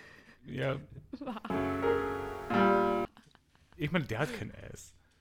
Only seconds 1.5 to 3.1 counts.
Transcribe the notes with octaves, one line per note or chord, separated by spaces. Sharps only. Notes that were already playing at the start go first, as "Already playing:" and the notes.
Already playing: F#2 C#3 F#3 A3 A4
G#4 A#4
A#2 G3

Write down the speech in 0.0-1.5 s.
Ja.